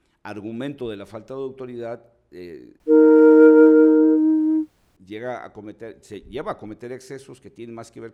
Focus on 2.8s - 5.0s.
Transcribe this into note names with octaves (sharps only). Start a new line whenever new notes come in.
D#4 A#4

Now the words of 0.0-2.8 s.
argumento de la falta de autoridad eh,